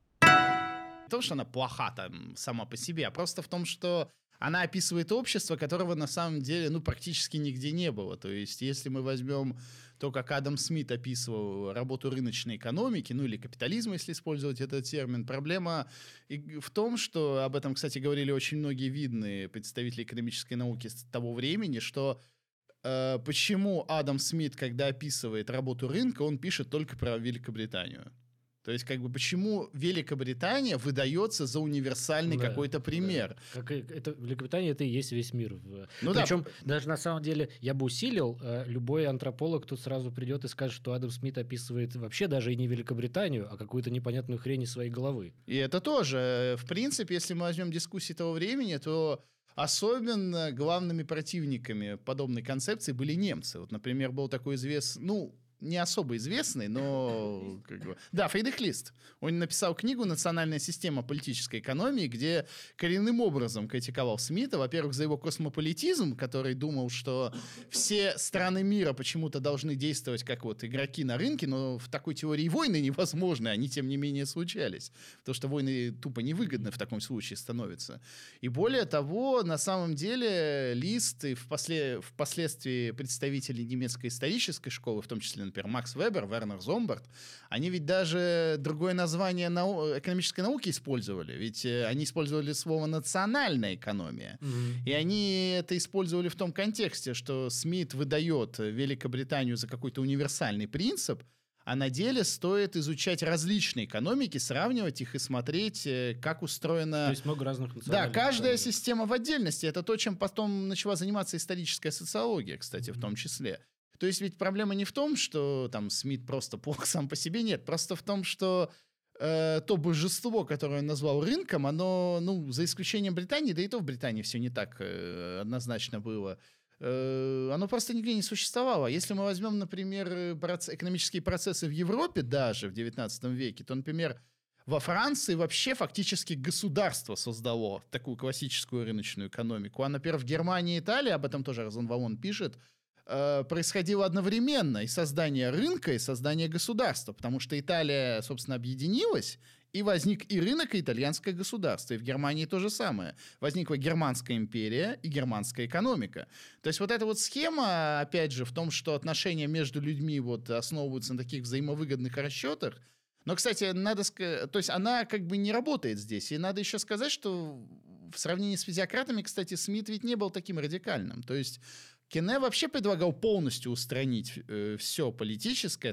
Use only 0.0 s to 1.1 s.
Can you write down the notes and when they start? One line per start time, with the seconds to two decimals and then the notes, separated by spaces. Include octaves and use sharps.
0.22 E4 F#5